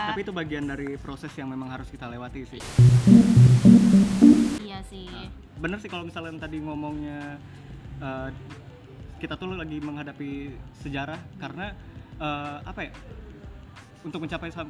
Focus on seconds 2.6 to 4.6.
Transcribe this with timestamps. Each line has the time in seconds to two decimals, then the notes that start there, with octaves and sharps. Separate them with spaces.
2.79 B2
3.07 G3 A#3
3.36 B2
3.65 G3 A#3
3.93 G3
4.22 A#3 D4